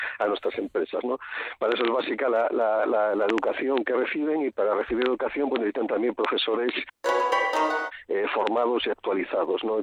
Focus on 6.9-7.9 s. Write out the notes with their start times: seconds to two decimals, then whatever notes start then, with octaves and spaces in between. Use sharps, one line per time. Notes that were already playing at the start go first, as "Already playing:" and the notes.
7.04 C#4 F#4 B4 C#5
7.20 B3
7.32 C#5 D5 G5 B5
7.53 D#3 F#3 C#4 D#4
7.70 F#5